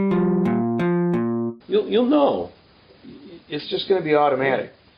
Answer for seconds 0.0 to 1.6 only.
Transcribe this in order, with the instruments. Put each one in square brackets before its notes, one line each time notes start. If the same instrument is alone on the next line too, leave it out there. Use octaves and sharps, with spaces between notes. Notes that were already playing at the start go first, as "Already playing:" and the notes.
Already playing: [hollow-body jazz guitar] G3
F3
A#2
F3
A#2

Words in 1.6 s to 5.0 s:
You'll you'll know. It's just going to be automatic,